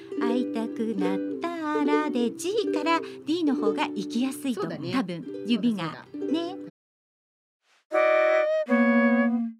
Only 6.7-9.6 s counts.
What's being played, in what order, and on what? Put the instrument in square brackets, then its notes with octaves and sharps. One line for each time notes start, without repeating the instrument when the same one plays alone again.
[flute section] E4 F#4 D5 [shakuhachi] D#5
[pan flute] A#3 [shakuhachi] B3 [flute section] C#5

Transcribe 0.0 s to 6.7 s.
会いたくなったらで G から D の方が行きやすいと多分指がね。